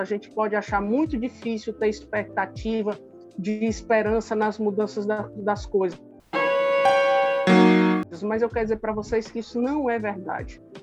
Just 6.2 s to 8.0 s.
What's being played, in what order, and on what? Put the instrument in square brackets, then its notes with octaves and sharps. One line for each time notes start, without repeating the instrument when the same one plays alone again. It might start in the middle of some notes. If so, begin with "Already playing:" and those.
[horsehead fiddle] B4 C#5
[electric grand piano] G5
[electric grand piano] F#3 A#3 [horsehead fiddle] D#4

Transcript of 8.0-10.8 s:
Mas eu quero dizer para vocês que isso não é verdade.